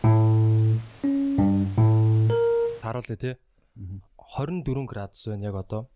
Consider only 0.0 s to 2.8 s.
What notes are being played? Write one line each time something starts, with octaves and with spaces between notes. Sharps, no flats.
A2
C#4
G2
A2
A#4